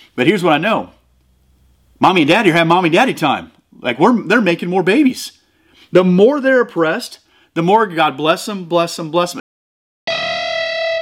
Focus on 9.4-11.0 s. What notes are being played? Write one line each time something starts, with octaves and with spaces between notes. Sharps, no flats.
D#5 E5